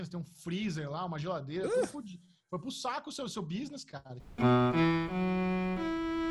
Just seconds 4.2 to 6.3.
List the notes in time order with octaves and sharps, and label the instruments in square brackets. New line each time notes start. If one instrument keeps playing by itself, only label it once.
[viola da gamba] B2
E3
F#3
E4